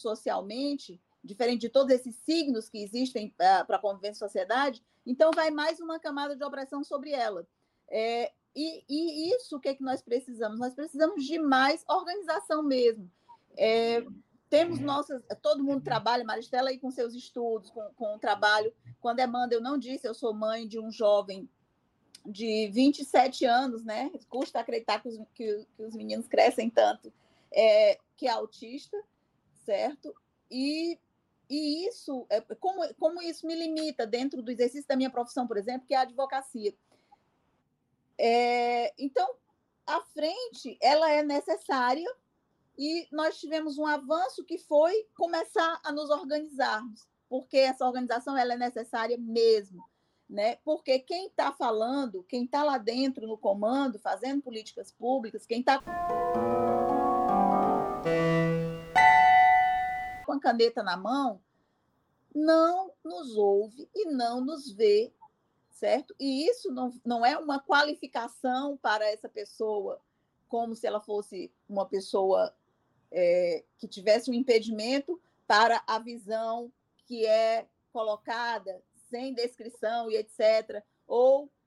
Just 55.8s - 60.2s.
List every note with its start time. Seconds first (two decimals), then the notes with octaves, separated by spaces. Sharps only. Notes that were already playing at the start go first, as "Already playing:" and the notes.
55.87 F4
56.09 B4
56.34 A#2
56.51 B3
56.68 C#5
56.89 C#4
57.28 G3
57.51 D#4
57.63 D3
58.05 E3
58.96 F#5 A5 B6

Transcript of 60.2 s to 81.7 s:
com a caneta na mão, não nos ouve e não nos vê, certo? E isso não, não é uma qualificação para essa pessoa, como se ela fosse uma pessoa é, que tivesse um impedimento para a visão que é colocada sem descrição e etc., ou